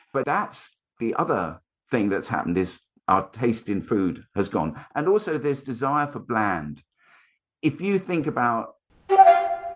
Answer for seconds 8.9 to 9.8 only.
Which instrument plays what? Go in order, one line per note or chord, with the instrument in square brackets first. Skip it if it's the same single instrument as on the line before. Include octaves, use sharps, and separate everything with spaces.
[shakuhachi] G4
G5
F5